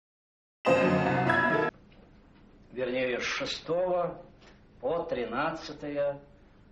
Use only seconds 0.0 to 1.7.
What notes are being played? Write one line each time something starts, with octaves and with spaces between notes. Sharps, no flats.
F2 C#3 C5 D#5 E7
F#2 D3
C2
B1 F4 E5 B5 E6 G#6
D#3 A4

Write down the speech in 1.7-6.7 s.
вернее, с 6 по 13